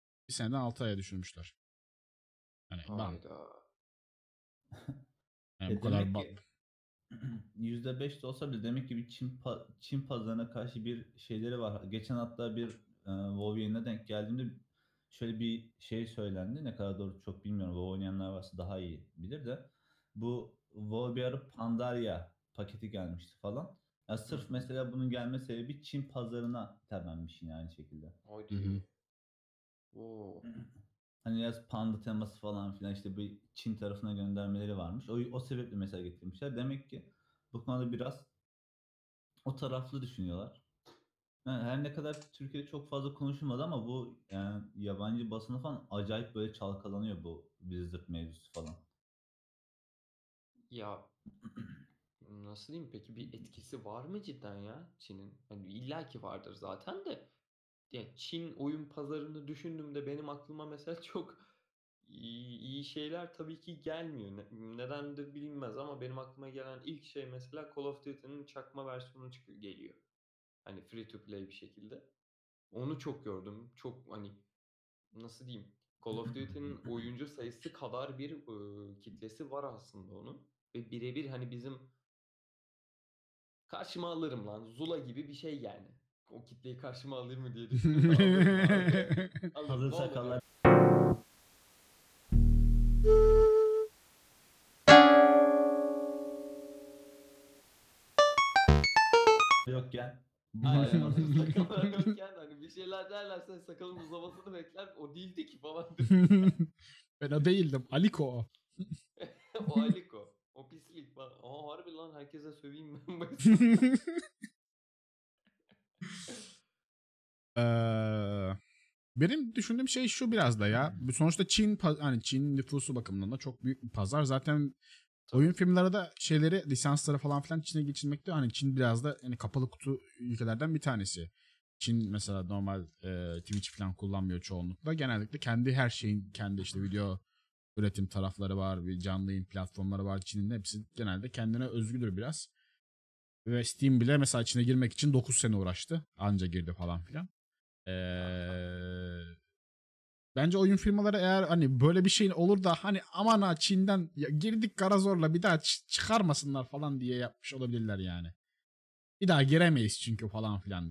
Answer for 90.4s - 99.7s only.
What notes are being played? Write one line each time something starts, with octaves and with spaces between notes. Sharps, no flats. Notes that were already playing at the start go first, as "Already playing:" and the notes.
A#2 D3 F3 F#3 C4 F#4
D#1
A4
C#4 D4 G#4 D5 F#5
D5
C#6
G5
D2
C#7
A5
A#4
A4
D#6
C#6